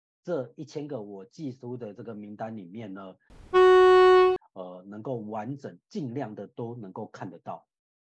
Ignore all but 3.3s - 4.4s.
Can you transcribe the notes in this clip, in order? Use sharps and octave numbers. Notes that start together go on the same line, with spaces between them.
F#4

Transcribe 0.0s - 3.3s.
这一千个我寄出的这个名单里面呢。